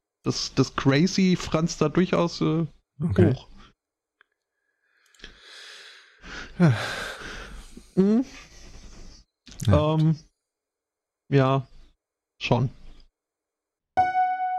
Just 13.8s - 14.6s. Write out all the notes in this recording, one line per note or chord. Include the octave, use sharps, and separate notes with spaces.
F#5